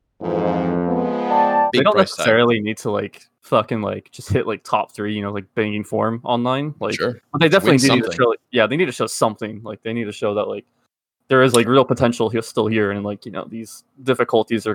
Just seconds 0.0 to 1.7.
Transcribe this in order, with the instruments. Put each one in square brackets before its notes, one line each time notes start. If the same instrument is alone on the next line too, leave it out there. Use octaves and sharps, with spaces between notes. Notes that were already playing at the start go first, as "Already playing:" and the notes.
[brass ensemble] F2 [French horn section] G#2 E3
[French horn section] F3 G#3 B3
[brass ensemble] D5 G5 A5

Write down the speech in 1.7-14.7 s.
They don't price tag. necessarily need to like fucking like just hit like top three, you know, like banging form online. Like, Sure. but they definitely win do need to show. Like, yeah, they need to show something. Like, they need to show that like there is like real potential here still here, and like you know these difficulties are